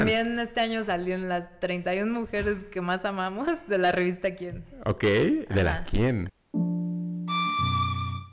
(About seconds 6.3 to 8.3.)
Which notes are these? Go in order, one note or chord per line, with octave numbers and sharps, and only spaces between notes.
F3 A3 D4
D6
F#2 B2